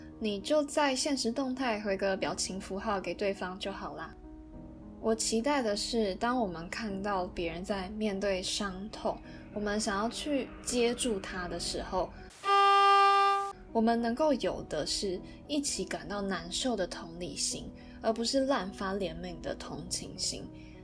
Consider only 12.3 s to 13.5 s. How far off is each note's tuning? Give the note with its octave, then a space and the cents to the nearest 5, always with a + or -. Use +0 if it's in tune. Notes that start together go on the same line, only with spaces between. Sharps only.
G4 +25